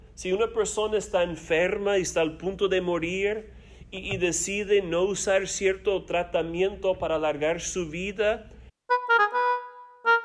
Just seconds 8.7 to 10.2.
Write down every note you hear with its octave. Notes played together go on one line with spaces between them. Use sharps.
B4
A#4
G#4
B4
A#4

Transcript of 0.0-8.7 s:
Si una persona está enferma y está al punto de morir y, decide no usar cierto tratamiento para alargar su vida,